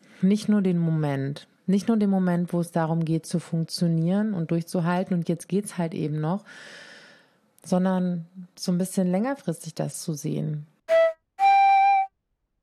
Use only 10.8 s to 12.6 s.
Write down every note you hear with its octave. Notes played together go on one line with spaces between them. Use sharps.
E5
G5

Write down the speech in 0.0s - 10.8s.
nicht nur den Moment, nicht nur den Moment, wo es darum geht zu funktionieren und durchzuhalten und jetzt geht's halt eben noch, sondern so ein bisschen längerfristig das zu sehen.